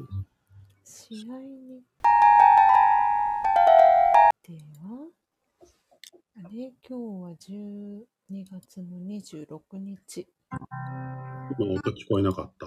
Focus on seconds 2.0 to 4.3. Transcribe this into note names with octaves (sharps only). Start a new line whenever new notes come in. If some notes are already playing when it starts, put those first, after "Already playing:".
G#5 A#5
G#5 A#5
G5 A5
G5 A5
B5
G#5 A#5
G5 A5
F5 G5
E5 F#5
F5 G5
G#5 A#5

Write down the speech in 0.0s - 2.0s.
試合日